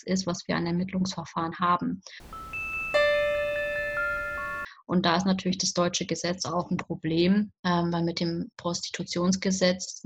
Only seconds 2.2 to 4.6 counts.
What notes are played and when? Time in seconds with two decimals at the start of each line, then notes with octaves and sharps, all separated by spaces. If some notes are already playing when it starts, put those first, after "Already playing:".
2.33 E6
2.53 E7
2.73 E7
2.94 D5 C7
3.14 D#7
3.35 A6
3.56 A6
3.76 A6
3.97 F6
4.17 F6
4.38 C#6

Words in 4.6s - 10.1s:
Und da ist natürlich das deutsche Gesetz auch ein Problem, ähm, weil mit dem Prostitutionsgesetz